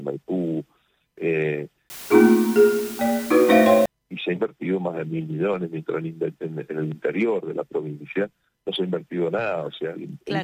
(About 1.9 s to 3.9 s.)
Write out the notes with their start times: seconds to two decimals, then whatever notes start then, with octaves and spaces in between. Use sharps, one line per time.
2.10 A3 A#3 C4 D#4 F4 G#4
2.56 G#4
2.99 A#3 D5
3.30 D#4 E4 F#4 B4
3.48 A3 C#4 D#4 C5 E5 F5
3.66 C#5 F5 G5 C6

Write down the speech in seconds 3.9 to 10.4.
y se ha invertido más de mil millones, mientras en, el interior de la provincia no se ha invertido nada, o sea, el, claro.